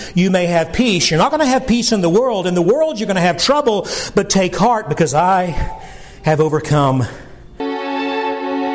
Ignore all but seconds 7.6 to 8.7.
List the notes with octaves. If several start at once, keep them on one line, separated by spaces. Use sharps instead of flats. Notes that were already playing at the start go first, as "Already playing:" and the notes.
Already playing: C#4 F#4 A4
A5
C#4 F#4 A4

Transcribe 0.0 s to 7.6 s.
you may have peace. You're not going to have peace in the world. In the world you're going to have trouble, but take heart because I have overcome